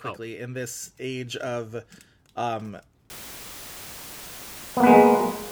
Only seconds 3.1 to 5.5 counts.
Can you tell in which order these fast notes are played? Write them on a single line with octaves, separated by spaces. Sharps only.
B3 A#3 B4 G#3